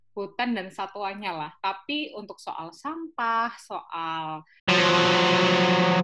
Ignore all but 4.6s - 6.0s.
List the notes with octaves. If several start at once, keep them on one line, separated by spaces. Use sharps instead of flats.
F3 F#3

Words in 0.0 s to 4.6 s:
Hutan dan satuannya lah. Tapi untuk soal sampah, soal